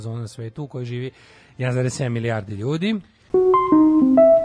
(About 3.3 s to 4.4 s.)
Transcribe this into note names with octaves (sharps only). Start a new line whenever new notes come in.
F#4
C6
D#4
C4
E5